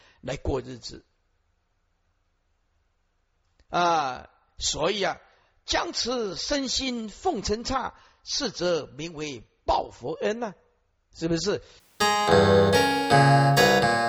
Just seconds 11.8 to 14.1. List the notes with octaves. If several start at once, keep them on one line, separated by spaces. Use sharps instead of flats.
G#3 A#5
E2 G2
C#4 A#4
A#2 C#3
C2 B4 C#5 A#5
A#2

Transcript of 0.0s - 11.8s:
来过日子。啊，所以啊，将此身心奉承差，是则名为报佛恩呐，是不是？